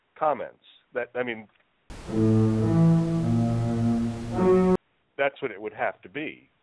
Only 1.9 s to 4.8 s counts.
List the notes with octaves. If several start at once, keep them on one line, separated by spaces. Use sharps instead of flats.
A2
E3
A#2
F#3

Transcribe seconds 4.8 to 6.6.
that's what it would have to be.